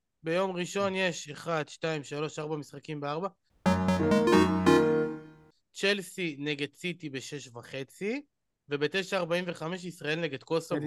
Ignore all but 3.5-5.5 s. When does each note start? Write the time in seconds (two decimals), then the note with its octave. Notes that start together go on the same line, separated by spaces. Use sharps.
3.66 F#2 F#3
3.89 F#3
4.00 D#3 A#3
4.11 G#3
4.27 F4
4.32 F#2 D#4 F#4
4.66 D#3 A#3 C#4 F4